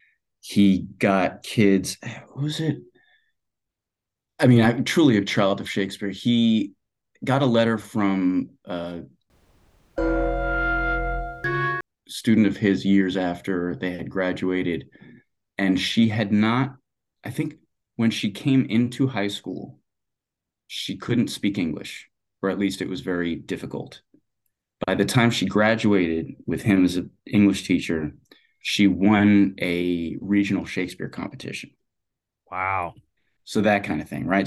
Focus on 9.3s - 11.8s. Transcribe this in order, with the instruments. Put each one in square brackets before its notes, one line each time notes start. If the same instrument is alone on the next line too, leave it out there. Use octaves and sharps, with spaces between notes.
[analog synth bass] F1 [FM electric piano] E4 B4 [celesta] C#5 [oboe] F5
[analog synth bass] C#3 [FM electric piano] F4 [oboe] F#4 [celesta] G#6